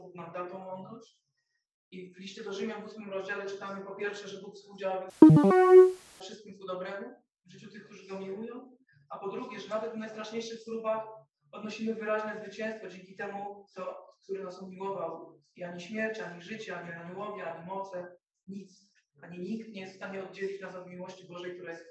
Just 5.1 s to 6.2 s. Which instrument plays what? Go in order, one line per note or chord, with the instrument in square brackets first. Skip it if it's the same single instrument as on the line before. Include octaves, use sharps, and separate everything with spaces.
[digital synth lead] D#4
D#3
D4
G3
F#4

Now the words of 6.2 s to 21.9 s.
wszystkim ku dobremu w życiu tych, którzy go miłują, a po drugie, że nawet w najstraszniejszych próbach odnosimy wyraźne zwycięstwo dzięki temu, co, który nas umiłował. I ani śmierć, ani życie, ani aniołowie, ani moce, nic, ani nikt nie jest w stanie oddzielić nas od miłości Bożej, która jest w